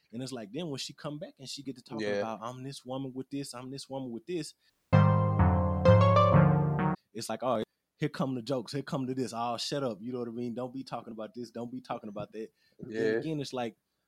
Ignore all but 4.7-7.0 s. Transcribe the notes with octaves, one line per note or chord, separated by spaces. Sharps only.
G#2 D#3 G3 C5 C6
F2 D3 F#3
G#2 F3 C5 C6
C#5 C#6
D5 D6
D#2 D3 F3
D#3 F#3